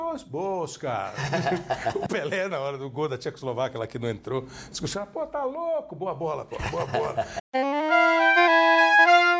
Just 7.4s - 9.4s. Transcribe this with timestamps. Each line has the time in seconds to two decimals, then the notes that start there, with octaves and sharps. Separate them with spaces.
7.54 C4
7.63 C#4
7.73 D4
7.81 D#4
7.91 E4 F5
8.19 G5
8.37 F4
8.48 E4 G#5
8.77 G#5
8.99 E4
9.06 F4 F5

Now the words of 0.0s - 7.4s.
boa, Oscar. o Pelé, na hora do gol da Tchecoslováquia, lá que não entrou, caras, pô, tá louco, boa bola, pô, boa bola.